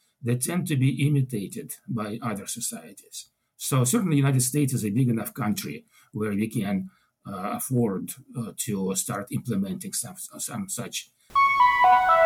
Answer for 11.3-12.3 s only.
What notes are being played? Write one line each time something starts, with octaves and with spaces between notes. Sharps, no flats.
C#6
B5
F#5
E5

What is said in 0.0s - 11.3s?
they tend to be imitated by other societies. So certainly, the United States is a big enough country where we can uh, afford uh, to start implementing some, some such